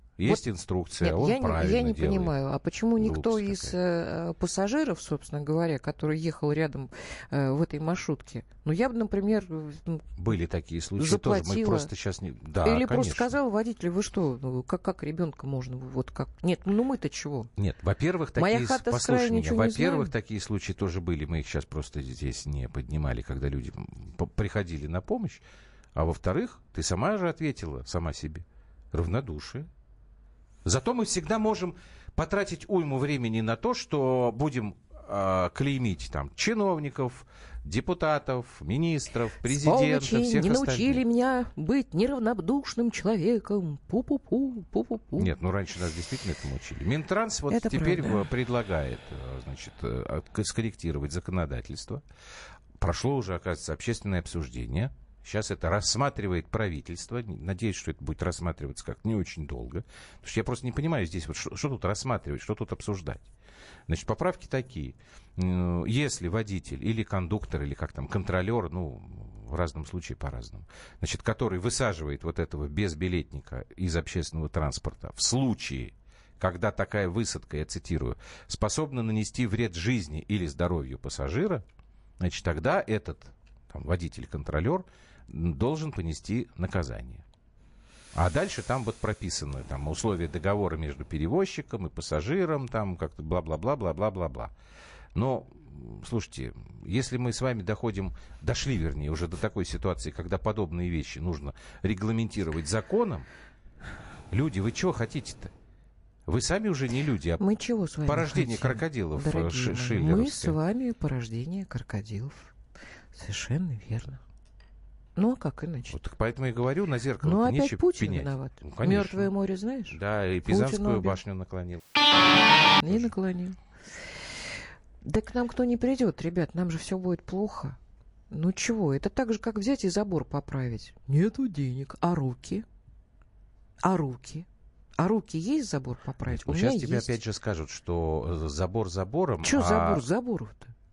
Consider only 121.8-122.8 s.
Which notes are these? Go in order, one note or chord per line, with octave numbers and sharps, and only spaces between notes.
D4
F#3 D4
A3
D#4 A#4
G3 D4